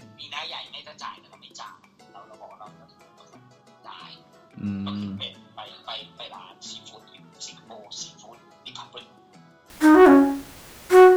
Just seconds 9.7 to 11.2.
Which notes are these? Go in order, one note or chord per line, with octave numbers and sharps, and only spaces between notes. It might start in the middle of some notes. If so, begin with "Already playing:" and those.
D#4
F#4
C#4
F#4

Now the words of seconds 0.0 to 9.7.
มีหน้าใหญ่ไม่จะจ่ายแต่เราไม่จ่ายเราเราบอกเราจ่ายอืก็คือมเป็น